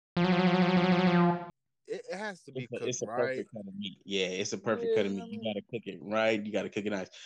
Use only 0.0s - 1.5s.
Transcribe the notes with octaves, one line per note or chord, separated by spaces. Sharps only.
F3
F#3
F3
F#3
F3
F#3
F3
F#3
F3
F#3
F3
F#3
F3